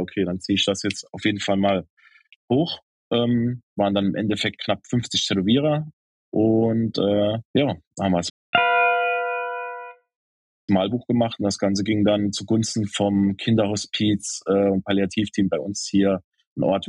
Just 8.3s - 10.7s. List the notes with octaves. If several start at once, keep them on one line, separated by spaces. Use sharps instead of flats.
B4 F5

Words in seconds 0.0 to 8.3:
okay, dann ziehe ich das jetzt auf jeden Fall mal hoch. Ähm, waren dann im Endeffekt knapp 50 Tätowierer. Und äh, ja, haben wir das